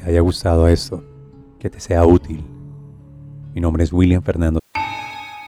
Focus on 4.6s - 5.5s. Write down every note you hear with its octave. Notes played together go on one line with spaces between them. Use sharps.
G#5 A5 D#6 C#7 E7